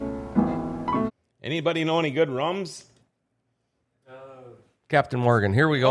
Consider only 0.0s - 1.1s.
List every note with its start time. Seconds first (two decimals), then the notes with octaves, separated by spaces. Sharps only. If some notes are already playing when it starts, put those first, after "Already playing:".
Already playing: C#2 B2 A3 C#4
0.35 G#1 G#2 E3 B3
0.88 B5
0.93 B2 A3 C#6